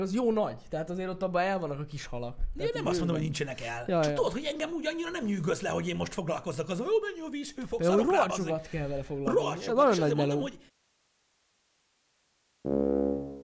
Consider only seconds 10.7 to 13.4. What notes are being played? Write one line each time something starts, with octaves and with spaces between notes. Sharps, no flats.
C#2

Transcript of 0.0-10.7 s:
az jó nagy. Tehát azért ott abban el vannak a kis halak. Én Tehát nem azt mondom, hogy nincsenek el. Ja, Csak ja. tudod, hogy engem úgy annyira nem nyűgöz le, hogy én most foglalkozzak az, hogy jó, mennyi a vízhőfok, Ja, hogy szarok rá, rohadt kell vele foglalkozni. Rohadt sokat. És azért mondom, hogy